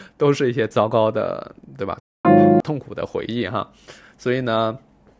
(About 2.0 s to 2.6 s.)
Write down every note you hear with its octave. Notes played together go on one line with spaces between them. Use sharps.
G#1 G#2 D#3 F#3 F4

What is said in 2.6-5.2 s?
痛苦的回忆哈。所以呢，